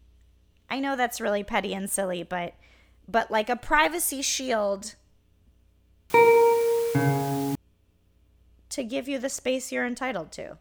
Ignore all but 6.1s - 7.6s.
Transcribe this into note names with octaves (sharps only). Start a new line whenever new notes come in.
A#4
C#3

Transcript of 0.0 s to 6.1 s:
I know that's really petty and silly, but but like a privacy shield